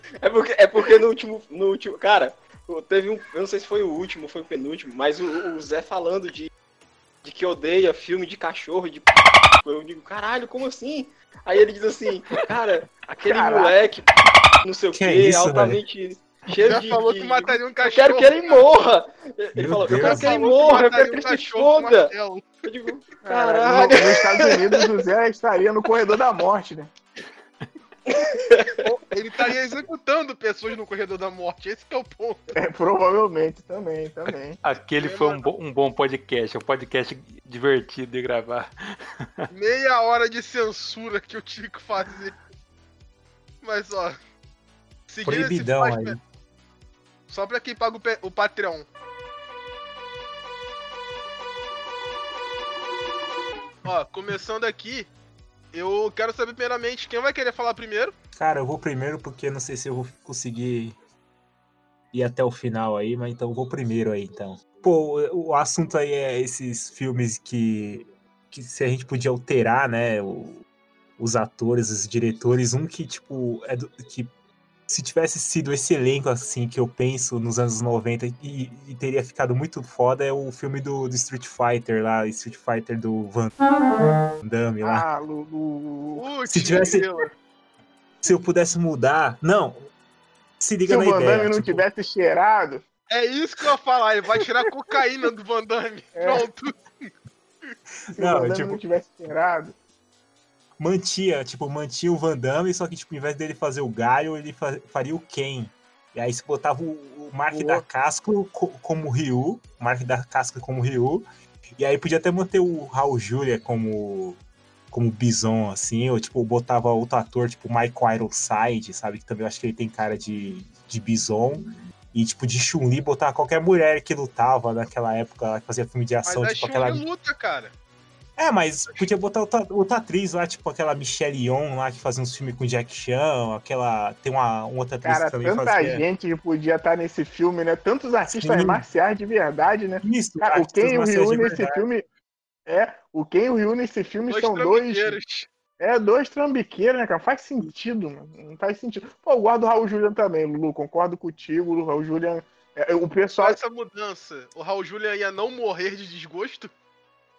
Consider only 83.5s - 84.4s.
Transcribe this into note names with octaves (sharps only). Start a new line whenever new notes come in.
C#4
D4
C4
A3
D#3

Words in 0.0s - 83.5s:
É porque, é porque no último. No último. Cara, teve um. Eu não sei se foi o último, foi o penúltimo, mas o, o Zé falando de, de que odeia filme de cachorro, de. Eu digo, caralho, como assim? Aí ele diz assim, cara, aquele Caraca. moleque, não sei o que, é altamente. Cheio Já de, falou que mataria um cachorro. Eu quero que ele morra! Ele Meu falou, Deus. eu quero que ele morra, eu quero que ele se foda! Eu digo, caralho! Nos Estados Unidos, o Zé estaria no corredor da morte, né? Ele estaria executando pessoas no corredor da morte, esse é o ponto. É, provavelmente, também, também. Aquele foi um, bo um bom podcast, um podcast divertido de gravar. Meia hora de censura que eu tive que fazer. Mas, ó... Proibidão aí. Só pra quem paga o, o Patreon. Ó, começando aqui, eu quero saber primeiramente quem vai querer falar primeiro. Cara, eu vou primeiro porque não sei se eu vou conseguir ir até o final aí, mas então eu vou primeiro aí então. Pô, o assunto aí é esses filmes que, que se a gente podia alterar, né, o, os atores, os diretores, um que tipo é do, que se tivesse sido esse elenco assim que eu penso nos anos 90 e, e teria ficado muito foda é o filme do, do, Street Fighter lá, Street Fighter do Van